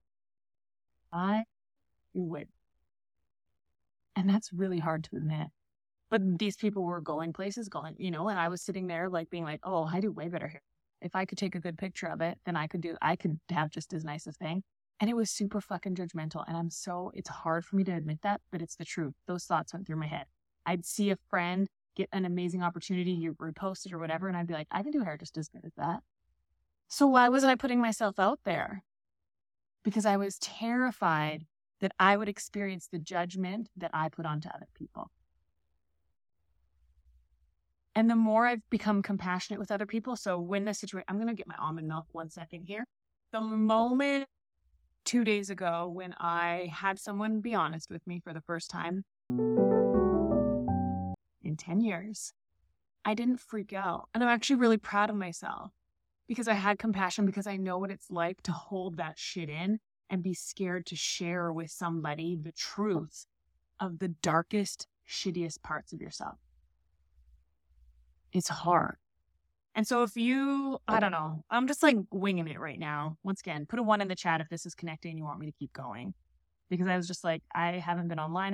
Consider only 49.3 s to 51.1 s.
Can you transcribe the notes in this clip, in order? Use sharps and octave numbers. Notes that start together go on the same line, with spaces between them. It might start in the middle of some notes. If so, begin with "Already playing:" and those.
Already playing: B2
A4
G3 B4
A4
B4
C#2 F#4
E4
B2 D5
F#2 G5